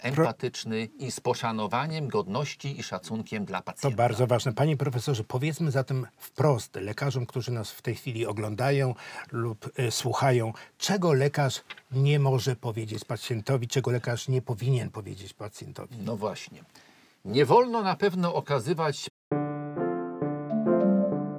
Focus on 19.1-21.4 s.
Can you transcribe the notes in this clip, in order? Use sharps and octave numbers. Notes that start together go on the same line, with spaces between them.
D3
F3 C4 F4 A4
D3
A3
F3 C4 F4 A4
G3
D3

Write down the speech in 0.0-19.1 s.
empatyczny i z poszanowaniem, godności i szacunkiem dla To pacjenta. bardzo ważne. Panie profesorze, powiedzmy zatem wprost lekarzom, którzy nas w tej chwili oglądają lub y, słuchają, czego lekarz nie może powiedzieć pacjentowi, czego lekarz nie powinien powiedzieć pacjentowi. No właśnie. Nie wolno na pewno okazywać